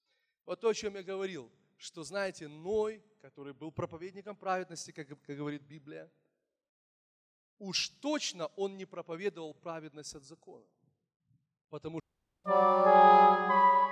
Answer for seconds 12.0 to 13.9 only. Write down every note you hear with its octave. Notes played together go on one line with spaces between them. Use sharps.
F#3 G3 D5
G#4
C#5 B5